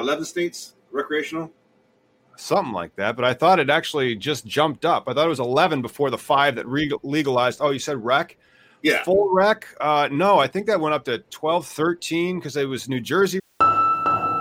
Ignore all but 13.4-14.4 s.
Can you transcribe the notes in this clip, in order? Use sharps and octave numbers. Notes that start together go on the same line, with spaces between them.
E6
E6